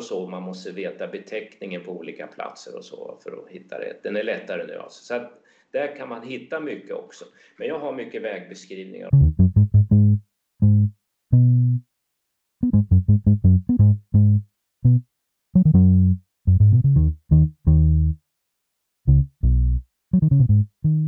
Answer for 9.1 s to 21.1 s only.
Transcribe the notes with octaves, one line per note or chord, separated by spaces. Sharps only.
C#3
D#2 D#3
F#2 F#3
G#2 G#3
G#2
G#2 G#3
G#2 G#3
B2 B3
B3
G#2 G#3
F#2 F#3
G#2 G#3
G#2 G#3
F#2 F#3
B3
G#2 G#3
G#2 G#3
B2 B3
F#3
D#3
F#2 F#3
F#2
G#2
B2
C#3
D#2 D#3
D#2 D#3
D#2 D#3
C#2 C#3
B1 B2
F#3
D#3
C#3
B2
G#2
D#3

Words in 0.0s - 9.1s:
så. Man måste veta beteckningen på olika platser och så för att hitta rätt. Den är lättare nu alltså. Så att där kan man hitta mycket också. Men jag har mycket vägbeskrivningar